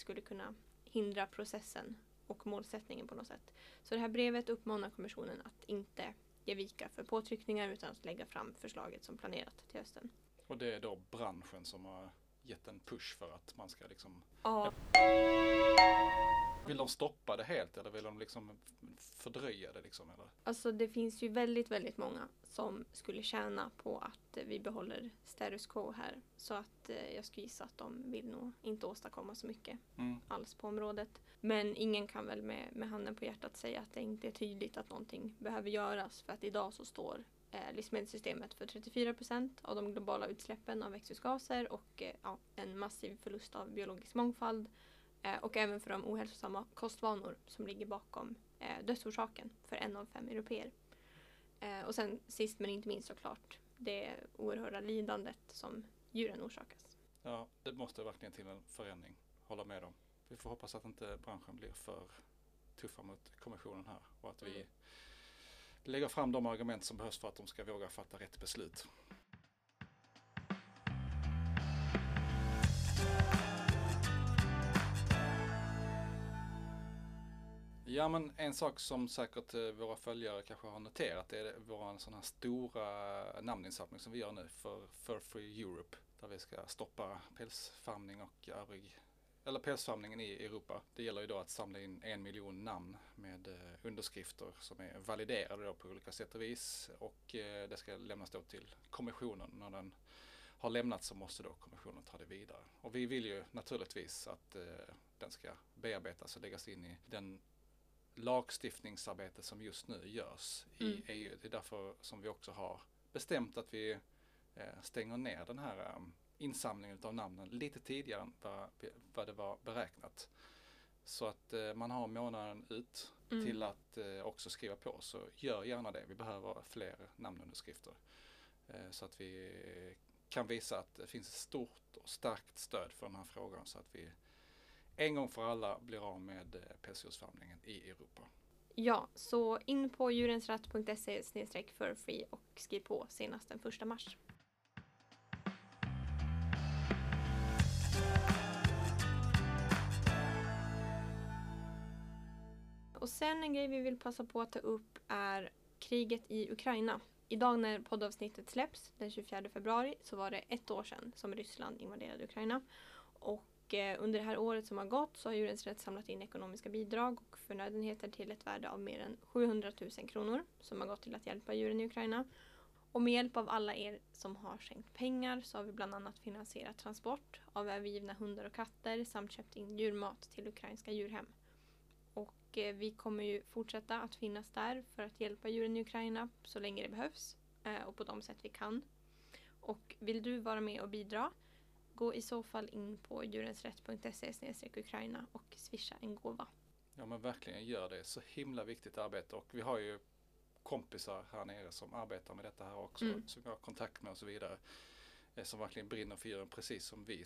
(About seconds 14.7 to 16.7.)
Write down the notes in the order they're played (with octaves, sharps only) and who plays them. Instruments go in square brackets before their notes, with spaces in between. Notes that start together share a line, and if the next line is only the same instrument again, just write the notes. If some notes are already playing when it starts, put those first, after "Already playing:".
[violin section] E4 C#5 [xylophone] F#5
[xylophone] F#5 [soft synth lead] A#5